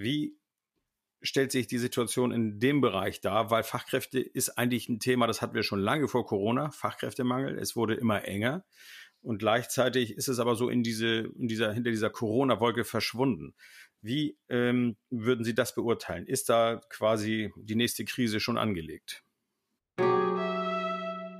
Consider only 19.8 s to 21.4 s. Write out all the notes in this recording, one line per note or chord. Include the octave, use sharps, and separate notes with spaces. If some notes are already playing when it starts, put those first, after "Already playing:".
F#3 G4 G#4
E5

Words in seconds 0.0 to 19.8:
Wie stellt sich die Situation in dem Bereich dar? Weil Fachkräfte ist eigentlich ein Thema, das hatten wir schon lange vor Corona, Fachkräftemangel. Es wurde immer enger. Und gleichzeitig ist es aber so in diese, in dieser, hinter dieser Corona-Wolke verschwunden. Wie ähm, würden Sie das beurteilen? Ist da quasi die nächste Krise schon angelegt?